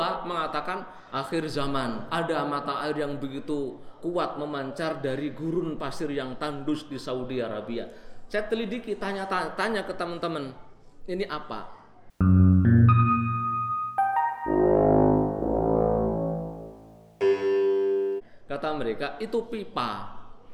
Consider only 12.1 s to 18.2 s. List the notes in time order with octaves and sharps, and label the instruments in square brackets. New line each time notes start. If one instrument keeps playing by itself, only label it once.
[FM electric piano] F#2
A#2
D#6
G5
A#5
[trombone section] G#1
A1
[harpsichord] G2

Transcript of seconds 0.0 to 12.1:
mengatakan akhir zaman ada mata air yang begitu kuat memancar dari gurun pasir yang tandus di Saudi Arabia. Saya telidiki tanya-tanya ke teman-teman ini apa?